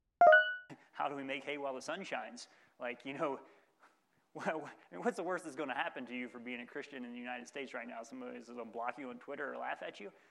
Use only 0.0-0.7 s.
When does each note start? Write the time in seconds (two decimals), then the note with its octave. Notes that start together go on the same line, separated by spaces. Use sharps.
0.21 F5
0.27 D#5
0.32 F#6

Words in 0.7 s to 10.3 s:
how do we make hay while the sun shines? Like, you know, what's the worst that's going to happen to you for being a Christian in the United States right now? Somebody's going to block you on Twitter or laugh at you?